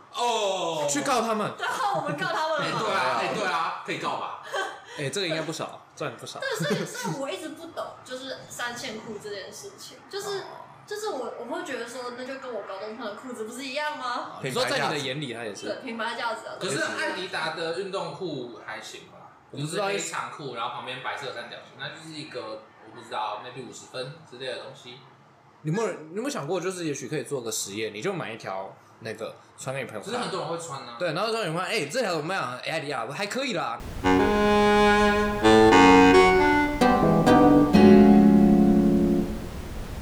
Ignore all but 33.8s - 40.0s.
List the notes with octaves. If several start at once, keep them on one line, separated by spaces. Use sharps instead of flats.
F#2
G#3
A2
F#2
F#3
D4
G3 B3 C4 G4
E3 G#3
D3 B3 D#4 G4 B4
F3 G#3 A3 C#4 F4 F#4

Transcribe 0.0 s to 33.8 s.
哦，去告他们。对，后我们告他们。哎，对啊，哎，对啊，可以告吧？哎，这个应该不少，赚不少。对，所以所以我一直不懂，就是三线裤这件事情，就是就是我我会觉得说，那就跟我高中穿的裤子不是一样吗？你说在你的眼里，它也是。对，品牌价值。可是艾迪达的运动裤还行吧？我不知道黑长裤，然后旁边白色三角形，那就是一个我不知道，maybe 五十分之类的东西。你有没有你有没有想过，就是也许可以做个实验，你就买一条那个穿给你朋友。其实很多人会穿啊。对，然后说你们哎，这条怎么样？爱迪达还可以啦。